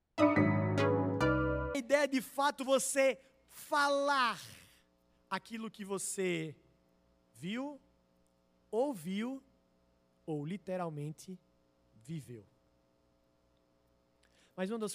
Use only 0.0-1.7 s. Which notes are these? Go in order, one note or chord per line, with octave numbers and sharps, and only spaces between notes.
G#2 D4 E5 B5 D#6 C#7
A#1 G#2 D#3 F#3 B6
C#4 G#4 B4
C2 D#4 B4 D5 F6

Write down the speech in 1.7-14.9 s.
ideia de fato você falar aquilo que você viu, ouviu ou literalmente viveu. Mas uma das